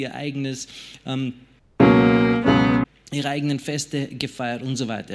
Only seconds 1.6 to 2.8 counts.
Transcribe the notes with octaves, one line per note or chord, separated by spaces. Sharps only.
C#2 B2 F#3 A#3 C#4
C#2 B2 F#3 B3 C#4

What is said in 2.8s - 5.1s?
ihre eigenen Feste gefeiert und so weiter.